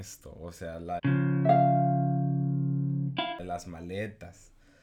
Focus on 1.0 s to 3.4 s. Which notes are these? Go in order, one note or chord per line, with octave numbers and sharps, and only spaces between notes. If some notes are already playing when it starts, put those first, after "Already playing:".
C#3 F3
E5 F5
E4 F5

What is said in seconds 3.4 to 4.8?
de las maletas.